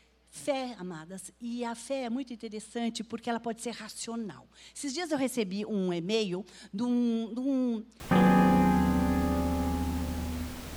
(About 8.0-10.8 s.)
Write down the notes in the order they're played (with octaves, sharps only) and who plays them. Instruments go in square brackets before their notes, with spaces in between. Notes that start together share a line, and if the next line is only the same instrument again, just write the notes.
[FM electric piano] D#2 F3 B3 [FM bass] F#3 [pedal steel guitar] C4 D4 G#4